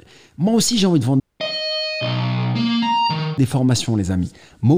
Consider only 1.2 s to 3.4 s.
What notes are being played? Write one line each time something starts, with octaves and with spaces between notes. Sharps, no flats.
D#5
B1
A#3
A#5
D#3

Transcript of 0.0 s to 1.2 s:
moi aussi j'ai envie de vendre